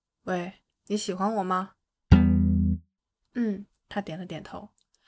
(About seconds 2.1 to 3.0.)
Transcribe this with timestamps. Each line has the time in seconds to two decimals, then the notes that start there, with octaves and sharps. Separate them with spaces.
2.11 E2 G3 A#3 B3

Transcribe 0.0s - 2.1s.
喂，你喜欢我吗？